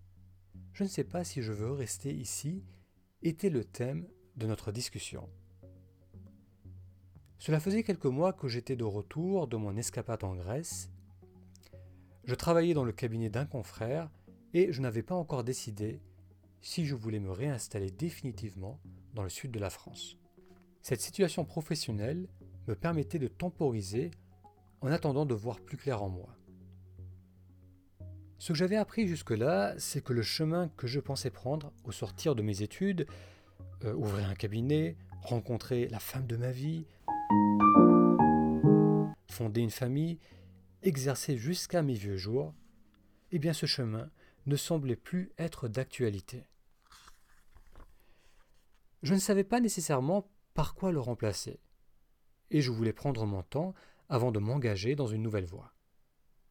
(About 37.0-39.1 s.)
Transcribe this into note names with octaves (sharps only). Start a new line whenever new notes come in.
G#5
G#2 A#5
D6
F3 A#3 D4
D6
D#2 G#5
D#3 G#3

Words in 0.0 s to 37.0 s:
Je ne sais pas si je veux rester ici était le thème de notre discussion. Cela faisait quelques mois que j'étais de retour de mon escapade en Grèce je travaillais dans le cabinet d'un confrère et je n'avais pas encore décidé si je voulais me réinstaller définitivement dans le sud de la France. Cette situation professionnelle me permettait de temporiser en attendant de voir plus clair en moi. Ce que j'avais appris jusque-là, c'est que le chemin que je pensais prendre au sortir de mes études, euh, ouvrir un cabinet, rencontrer la femme de ma vie,